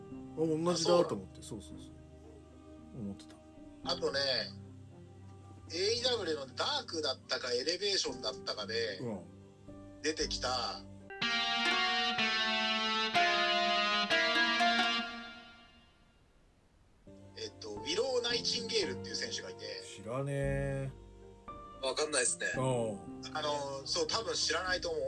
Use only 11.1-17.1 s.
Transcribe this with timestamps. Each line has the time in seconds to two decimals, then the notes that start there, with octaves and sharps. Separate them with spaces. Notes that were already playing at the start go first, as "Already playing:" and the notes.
Already playing: G4
11.23 A#3
11.65 F4
11.71 F#4
12.19 A3
13.15 G#3 F4
14.11 A#3 E4
14.35 E4
14.60 F4
14.79 F#4
14.83 F4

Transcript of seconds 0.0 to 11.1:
同じだと思って、そうそうそう。思ってた。あとね、AW のダークだったかエレベーションだったかでうん。出てきた、